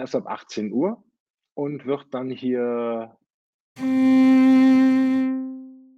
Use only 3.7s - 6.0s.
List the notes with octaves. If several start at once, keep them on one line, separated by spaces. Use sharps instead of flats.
C4